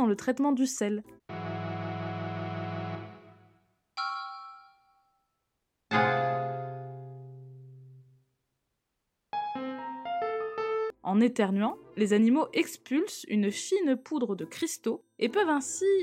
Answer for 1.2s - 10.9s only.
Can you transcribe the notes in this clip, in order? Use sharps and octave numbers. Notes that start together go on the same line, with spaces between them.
G#2 E3 F#3
G5 C#6 E6 F6
C3 F4 G#4 F#5 A5
G#5
C4
A#5
F5
A4
D#6
A4